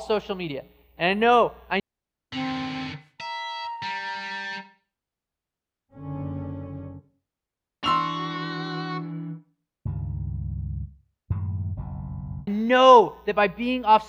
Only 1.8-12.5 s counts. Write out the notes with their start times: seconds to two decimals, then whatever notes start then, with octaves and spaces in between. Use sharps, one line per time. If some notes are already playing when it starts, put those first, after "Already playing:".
2.33 D3 D#3 C4
3.21 E5 A#5
3.82 G3
5.93 F#1 D3 C#4
7.84 E3 D4 F#4 C6 E6 F7
9.85 C#2 G2 D#3 G3
11.30 F#2 A2 D#3 G#3
11.77 F#1 B1 F2 A2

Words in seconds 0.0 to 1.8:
social media. And I know, I